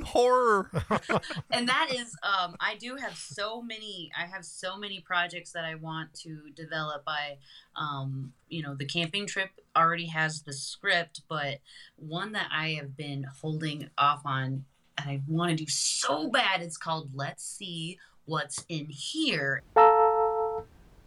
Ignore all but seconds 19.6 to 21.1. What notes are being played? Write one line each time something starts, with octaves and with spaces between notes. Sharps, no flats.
A4 F5 A5 A#5 E6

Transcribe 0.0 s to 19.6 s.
horror. and that is um i do have so many i have so many projects that i want to develop i um you know the camping trip already has the script but one that i have been holding off on and i want to do so bad it's called let's see what's in here